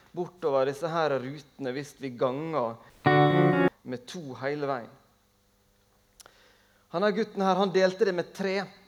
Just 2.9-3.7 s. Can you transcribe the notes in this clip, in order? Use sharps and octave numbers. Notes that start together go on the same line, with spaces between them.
D3 F#4
F3
C#4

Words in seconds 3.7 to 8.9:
med to hele veien. Denne gutten her, han delte det med tre,